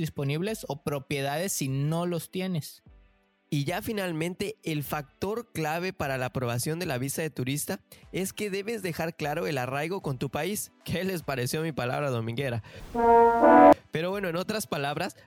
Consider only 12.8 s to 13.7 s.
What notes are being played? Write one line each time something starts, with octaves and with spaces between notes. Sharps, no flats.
A#3
B3 D4 E4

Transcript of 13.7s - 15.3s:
Pero bueno, en otras palabras,